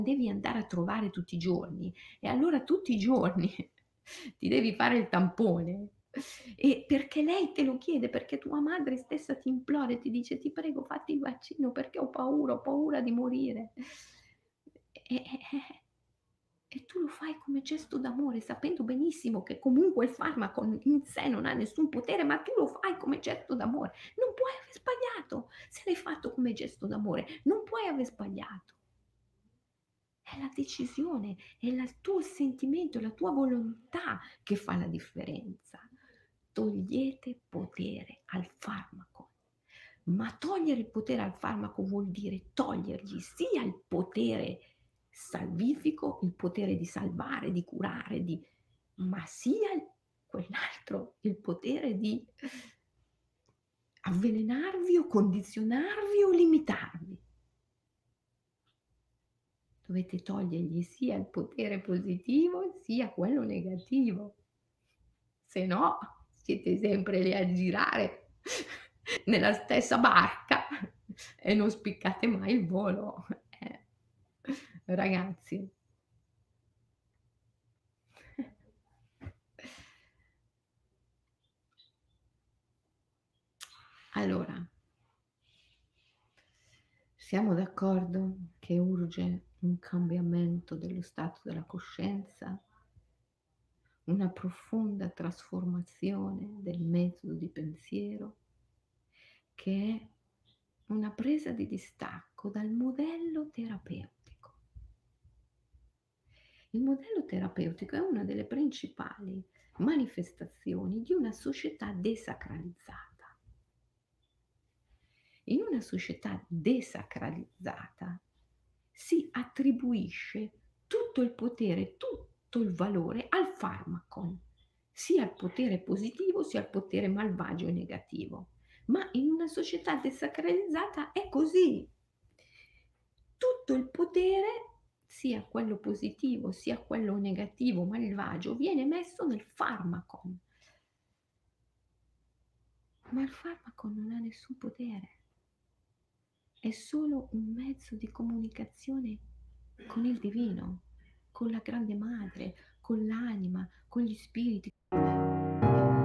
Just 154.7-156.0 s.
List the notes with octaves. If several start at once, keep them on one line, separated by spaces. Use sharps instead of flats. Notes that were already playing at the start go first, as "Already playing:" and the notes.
F#2 D#3 F#3
C2 A#2 G3 G#5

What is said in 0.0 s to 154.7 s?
devi andare a trovare tutti i giorni e allora tutti i giorni ti devi fare il tampone e perché lei te lo chiede, perché tua madre stessa ti implora e ti dice ti prego fatti il vaccino perché ho paura, ho paura di morire. E, e tu lo fai come gesto d'amore, sapendo benissimo che comunque il farmaco in sé non ha nessun potere, ma tu lo fai come gesto d'amore. Non puoi aver sbagliato. Se l'hai fatto come gesto d'amore, non puoi aver sbagliato. È la decisione, è il tuo sentimento, la tua volontà che fa la differenza. Togliete potere al farmaco. Ma togliere il potere al farmaco vuol dire togliergli sia il potere salvifico, il potere di salvare, di curare, di, ma sia quell'altro il potere di avvelenarvi o condizionarvi o limitarvi. Dovete togliergli sia il potere positivo sia quello negativo. se no siete sempre lì a girare nella stessa barca e non spiccate mai il volo. Ragazzi. Allora, siamo d'accordo che urge un cambiamento dello stato della coscienza, una profonda trasformazione del metodo di pensiero, che è una presa di distacco dal modello terapeutico. Il modello terapeutico è una delle principali manifestazioni di una società desacralizzata in una società desacralizzata si attribuisce tutto il potere, tutto il valore al farmaco, sia il potere positivo sia il potere malvagio e negativo. Ma in una società desacralizzata è così. Tutto il potere, sia quello positivo sia quello negativo, malvagio, viene messo nel farmaco. Ma il farmaco non ha nessun potere è solo un mezzo di comunicazione con il divino, con la grande madre, con l'anima, con gli spiriti,